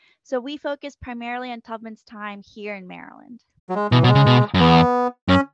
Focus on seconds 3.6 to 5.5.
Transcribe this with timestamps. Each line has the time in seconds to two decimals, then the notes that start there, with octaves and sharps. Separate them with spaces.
3.69 F#3
3.75 G#3
3.92 B2 E3
4.02 B2 F#3
4.09 G#3
4.15 C#3
4.26 B2
4.54 F#2
4.60 E2 B3
5.28 F#2 C#4